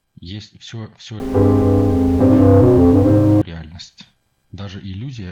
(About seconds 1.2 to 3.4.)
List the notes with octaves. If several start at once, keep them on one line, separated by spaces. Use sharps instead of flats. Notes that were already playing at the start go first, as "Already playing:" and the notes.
Already playing: G#3 C4 G4
G2 G#3 C4 G4 B4
G2
F2
G2 C3 G3 C4 G4 C5
G#2
G2
B2
F2
G2
G#2 C3 G3 C4 G4 C5